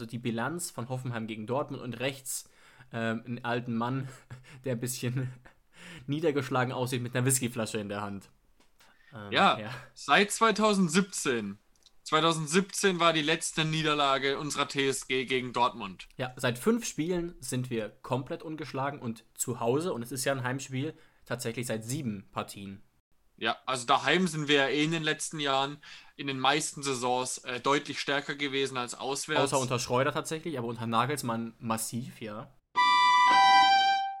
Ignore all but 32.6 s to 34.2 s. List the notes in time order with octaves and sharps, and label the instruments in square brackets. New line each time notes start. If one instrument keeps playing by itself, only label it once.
[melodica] B5 [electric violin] D6
[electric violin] G5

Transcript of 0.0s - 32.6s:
die Bilanz von Hoffenheim gegen Dortmund und rechts ähm, einen alten Mann, der ein bisschen niedergeschlagen aussieht mit einer Whiskyflasche in der Hand. Ähm, ja, ja, seit 2017. 2017 war die letzte Niederlage unserer TSG gegen Dortmund. Ja, seit fünf Spielen sind wir komplett ungeschlagen und zu Hause, und es ist ja ein Heimspiel, tatsächlich seit sieben Partien. Ja, also daheim sind wir ja eh in den letzten Jahren in den meisten Saisons äh, deutlich stärker gewesen als auswärts. Außer unter Schreuder tatsächlich, aber unter Nagelsmann massiv, ja.